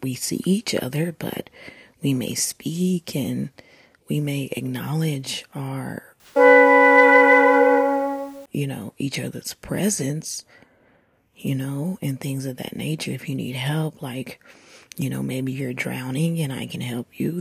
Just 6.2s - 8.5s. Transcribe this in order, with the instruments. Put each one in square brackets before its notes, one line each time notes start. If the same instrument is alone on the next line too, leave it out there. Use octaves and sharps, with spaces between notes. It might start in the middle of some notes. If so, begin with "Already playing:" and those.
[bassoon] C#4 [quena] B4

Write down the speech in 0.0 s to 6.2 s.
we see each other, but we may speak and we may acknowledge our,